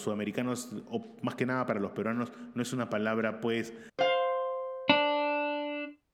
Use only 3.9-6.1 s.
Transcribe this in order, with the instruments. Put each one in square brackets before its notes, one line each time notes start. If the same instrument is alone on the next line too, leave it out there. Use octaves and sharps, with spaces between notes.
[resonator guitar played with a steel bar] C5 F5
[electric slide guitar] D4